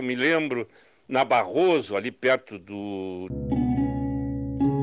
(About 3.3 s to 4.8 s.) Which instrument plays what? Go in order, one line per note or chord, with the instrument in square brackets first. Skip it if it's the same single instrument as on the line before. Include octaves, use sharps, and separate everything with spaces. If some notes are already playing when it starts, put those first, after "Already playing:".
Already playing: [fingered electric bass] C#2 B2
C#4
B3
C#4
C#3 C#4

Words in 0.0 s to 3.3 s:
me lembro na Barroso, ali perto do